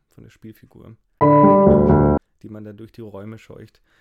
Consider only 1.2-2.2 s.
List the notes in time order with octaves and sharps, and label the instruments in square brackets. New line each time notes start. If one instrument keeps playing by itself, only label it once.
[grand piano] D3 B5
G3
D2
D2